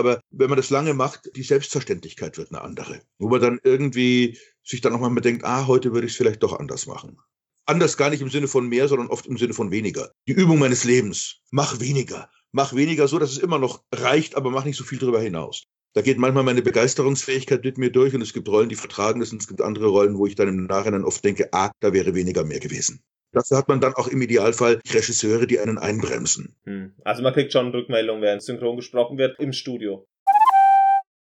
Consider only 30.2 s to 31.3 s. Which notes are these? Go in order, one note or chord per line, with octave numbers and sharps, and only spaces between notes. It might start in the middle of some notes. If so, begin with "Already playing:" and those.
G5
G#5
A5
C6
G5